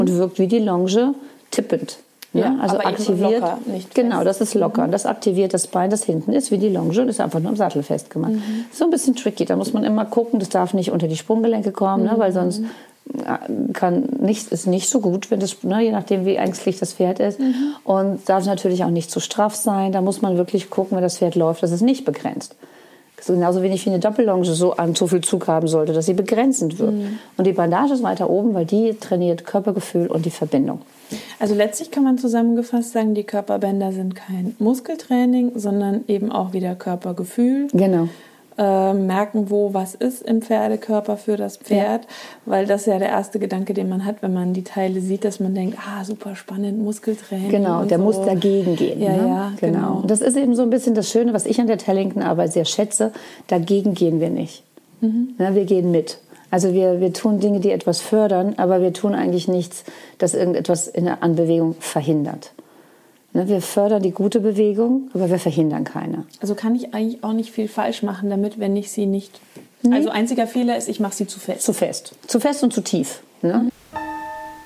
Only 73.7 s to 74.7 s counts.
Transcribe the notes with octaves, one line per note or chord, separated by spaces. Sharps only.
D#4 A5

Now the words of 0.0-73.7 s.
und wirkt wie die Longe tippend. Ja, also aktiviert. Genau, das ist locker. Mhm. Das aktiviert das Bein, das hinten ist, wie die Longe und ist einfach nur im Sattel festgemacht. Mhm. So ein bisschen tricky. Da muss man immer gucken, das darf nicht unter die Sprunggelenke kommen, mhm. ne, weil sonst äh, kann nicht, ist nicht so gut, wenn das, ne, je nachdem, wie ängstlich das Pferd ist. Mhm. Und darf natürlich auch nicht zu straff sein. Da muss man wirklich gucken, wenn das Pferd läuft, dass es nicht begrenzt. So genauso wenig wie eine Doppellonge so an zu viel Zug haben sollte, dass sie begrenzend wird. Mhm. Und die Bandage ist weiter oben, weil die trainiert Körpergefühl und die Verbindung. Also letztlich kann man zusammengefasst sagen, die Körperbänder sind kein Muskeltraining, sondern eben auch wieder Körpergefühl. Genau. Äh, merken, wo was ist im Pferdekörper für das Pferd, ja. weil das ist ja der erste Gedanke, den man hat, wenn man die Teile sieht, dass man denkt, ah, super spannend, Muskeltraining. Genau, der so. muss dagegen gehen. Ja, ne? ja, genau. genau. Und das ist eben so ein bisschen das Schöne, was ich an der Tellington-Arbeit sehr schätze, dagegen gehen wir nicht. Mhm. Ja, wir gehen mit. Also wir, wir tun Dinge, die etwas fördern, aber wir tun eigentlich nichts, das irgendetwas in der Anbewegung verhindert. Ne, wir fördern die gute Bewegung, aber wir verhindern keine. Also kann ich eigentlich auch nicht viel falsch machen damit, wenn ich sie nicht. Nee. Also einziger Fehler ist, ich mache sie zu fest. Zu fest. Zu fest und zu tief ne, mhm.